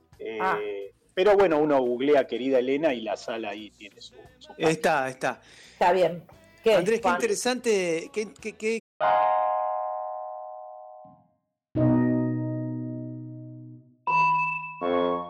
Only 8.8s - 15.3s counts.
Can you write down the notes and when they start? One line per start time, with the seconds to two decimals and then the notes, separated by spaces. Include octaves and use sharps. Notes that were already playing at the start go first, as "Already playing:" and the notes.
9.01 D#5 F5 F#5 G#5 A#5 C6
11.75 B2 D#4 D#5
14.07 B5 E7
14.81 F2 C#6